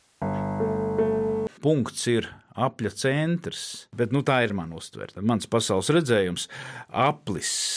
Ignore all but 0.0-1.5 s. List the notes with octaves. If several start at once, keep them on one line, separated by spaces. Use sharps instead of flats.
G1
A3
A3